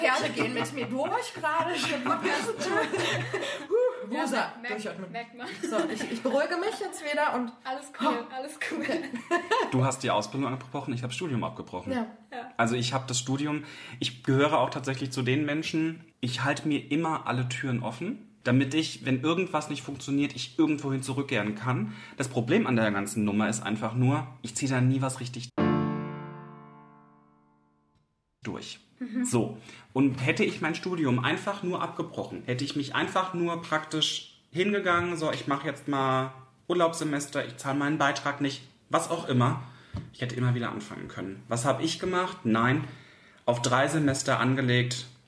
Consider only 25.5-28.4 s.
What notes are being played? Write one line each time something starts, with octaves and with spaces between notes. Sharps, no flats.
D3 F3 A3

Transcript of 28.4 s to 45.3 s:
durch. So. Und hätte ich mein Studium einfach nur abgebrochen, hätte ich mich einfach nur praktisch hingegangen, so ich mache jetzt mal Urlaubssemester, ich zahle meinen Beitrag nicht, was auch immer. Ich hätte immer wieder anfangen können. Was habe ich gemacht? Nein, auf drei Semester angelegt,